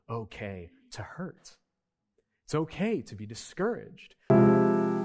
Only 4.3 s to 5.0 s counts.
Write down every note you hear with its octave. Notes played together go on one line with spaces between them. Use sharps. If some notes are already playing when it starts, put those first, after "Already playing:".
Already playing: C3 F3 G#3 E4